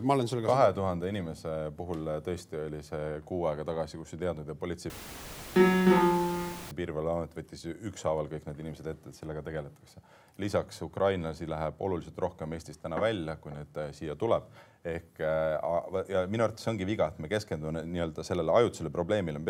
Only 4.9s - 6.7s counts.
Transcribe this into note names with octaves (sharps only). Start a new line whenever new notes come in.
F#3
F#3
F3